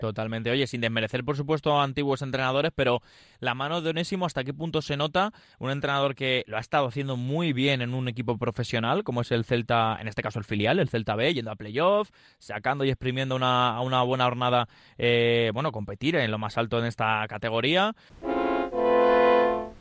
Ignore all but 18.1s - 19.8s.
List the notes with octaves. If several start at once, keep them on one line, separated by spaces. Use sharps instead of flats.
A3 C4 C#4 E4 F4 G#4
B2 A3 C4 F4 B4